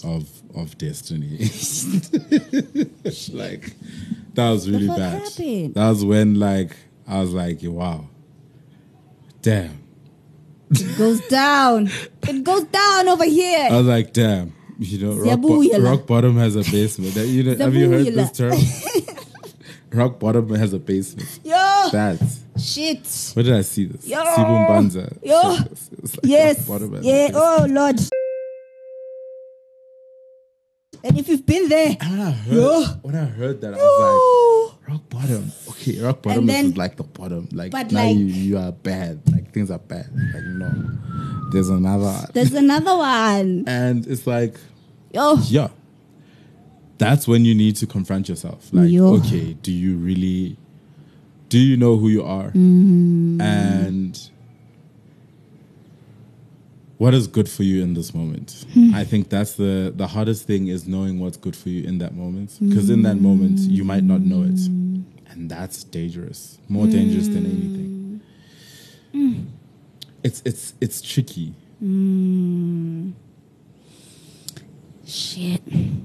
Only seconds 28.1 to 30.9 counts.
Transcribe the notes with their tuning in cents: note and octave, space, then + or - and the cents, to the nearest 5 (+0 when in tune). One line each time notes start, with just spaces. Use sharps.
C5 -5